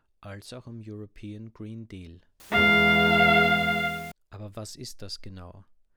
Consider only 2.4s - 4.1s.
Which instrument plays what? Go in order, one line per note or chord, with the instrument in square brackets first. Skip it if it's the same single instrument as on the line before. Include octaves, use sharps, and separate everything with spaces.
[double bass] E2 G#3 [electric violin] F5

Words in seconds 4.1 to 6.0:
Aber was ist das genau?